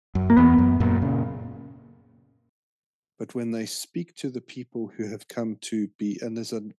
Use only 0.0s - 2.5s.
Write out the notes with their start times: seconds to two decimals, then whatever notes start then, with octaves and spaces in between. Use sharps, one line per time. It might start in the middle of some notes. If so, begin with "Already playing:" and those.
0.15 F#2
0.30 A#3
0.37 E2 B3
0.58 F#2
0.80 F#2 A#2
1.02 A#2 C#3